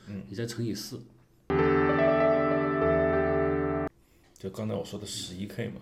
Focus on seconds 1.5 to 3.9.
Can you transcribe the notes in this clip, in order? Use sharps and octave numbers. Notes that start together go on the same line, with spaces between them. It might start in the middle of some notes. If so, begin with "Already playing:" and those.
Already playing: E2 D3 G4
A4
E2 D5
E5
D5
E5
D3
D5
E2 A4
G4
D3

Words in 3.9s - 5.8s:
就刚才我说的十一 K 嘛。